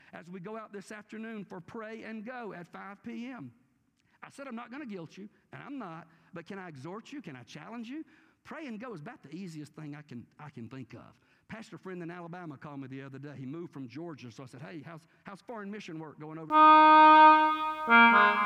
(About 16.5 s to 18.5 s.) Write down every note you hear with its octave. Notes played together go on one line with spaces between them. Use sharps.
D#4
A#3
G#3